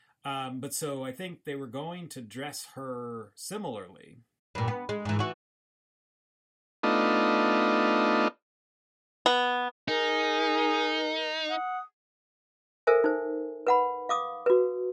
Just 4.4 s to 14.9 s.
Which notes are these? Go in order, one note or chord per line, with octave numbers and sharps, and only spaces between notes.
G2 A#2
B3
G#3
G#2 E3
E3 F#4
A3 B3 D4 D#4 F4 D#5
B3
D#4 G#4 A#4
F#5 D#6
A4 A#4 C5 E5 G#5
D#4 C5
B4 F#5 B5
F5 D6 D#6
F#4 B4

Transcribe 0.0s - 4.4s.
Um, but so I think they were going to dress her similarly.